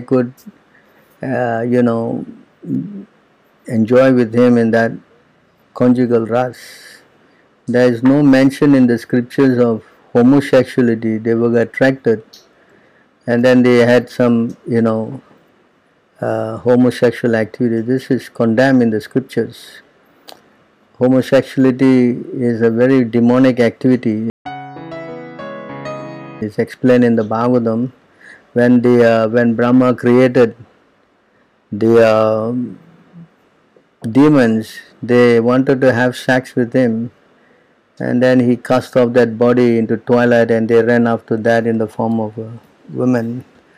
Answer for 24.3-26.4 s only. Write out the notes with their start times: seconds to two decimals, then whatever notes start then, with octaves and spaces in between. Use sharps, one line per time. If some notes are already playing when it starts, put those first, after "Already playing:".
24.45 C#3 F#5
24.76 E3
24.91 E5
25.08 B3
25.39 G#3 C#5
25.69 C#3
25.85 D#5
26.00 E3